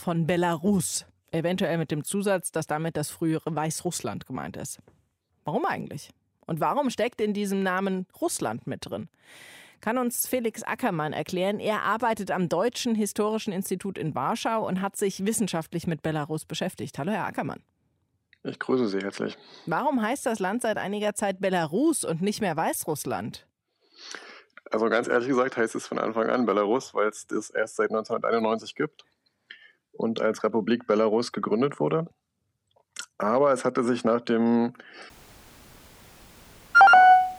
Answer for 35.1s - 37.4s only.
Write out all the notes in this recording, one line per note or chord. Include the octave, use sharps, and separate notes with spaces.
F6
G5
F6
F#5